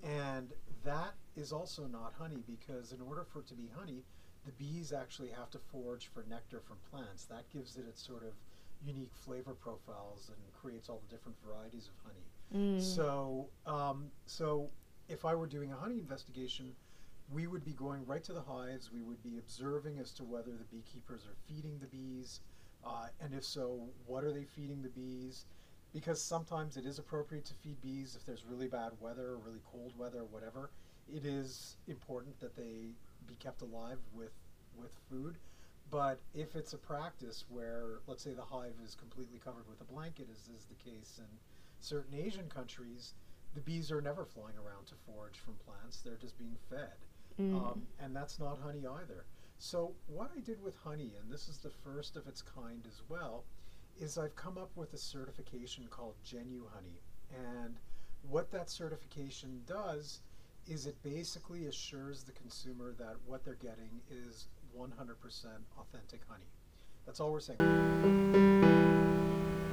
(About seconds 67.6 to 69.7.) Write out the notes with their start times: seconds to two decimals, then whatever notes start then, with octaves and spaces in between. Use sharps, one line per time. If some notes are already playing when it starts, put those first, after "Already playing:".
Already playing: E3 G3
68.04 G3
68.34 G3
68.62 E3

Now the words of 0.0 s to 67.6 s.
And that is also not honey because in order for it to be honey, the bees actually have to forage for nectar from plants. That gives it its sort of unique flavor profiles and creates all the different varieties of honey. Mm. So, um, so if I were doing a honey investigation, we would be going right to the hives. We would be observing as to whether the beekeepers are feeding the bees, uh, and if so, what are they feeding the bees? Because sometimes it is appropriate to feed bees if there's really bad weather or really cold weather or whatever. It is important that they be kept alive with with food. But if it's a practice where, let's say, the hive is completely covered with a blanket, as is the case in certain Asian countries, the bees are never flying around to forage from plants. They're just being fed. Mm. Um, and that's not honey either. So, what I did with honey, and this is the first of its kind as well, is I've come up with a certification called Genu Honey. And what that certification does is it basically assures the consumer that what they're getting is 100% authentic honey. That's all we're saying.